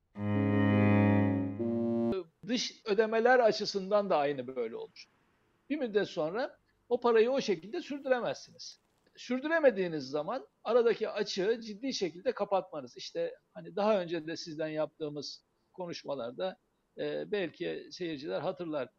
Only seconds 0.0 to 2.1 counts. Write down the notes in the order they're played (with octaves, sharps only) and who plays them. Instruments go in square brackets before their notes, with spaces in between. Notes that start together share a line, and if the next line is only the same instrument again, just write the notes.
[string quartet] G#2
[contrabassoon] C#3
C#3
C3
F#2
A#2